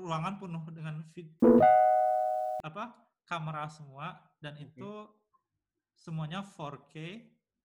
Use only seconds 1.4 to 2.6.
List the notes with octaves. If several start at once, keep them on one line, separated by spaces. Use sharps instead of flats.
A#3 B3 E4 F4 A4 B4
D#5 F#5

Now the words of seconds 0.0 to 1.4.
ruangan penuh dengan vid,